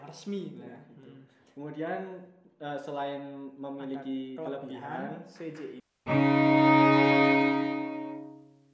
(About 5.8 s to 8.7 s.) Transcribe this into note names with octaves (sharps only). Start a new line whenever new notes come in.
C#3 D#4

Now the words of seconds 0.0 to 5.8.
resmi Nah, ya. itu. Hmm. Kemudian eh, selain memiliki Ada kelebihan, CJ